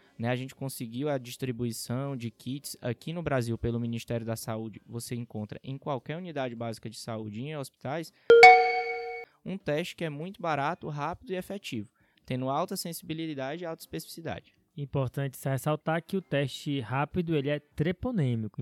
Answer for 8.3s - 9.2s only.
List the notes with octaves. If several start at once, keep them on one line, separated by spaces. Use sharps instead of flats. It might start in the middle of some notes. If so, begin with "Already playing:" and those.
Already playing: A#4
F#5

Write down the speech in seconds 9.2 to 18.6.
um teste que é muito barato, rápido e efetivo, tendo alta sensibilidade e alta especificidade. Importante ressaltar que o teste rápido ele é treponêmico.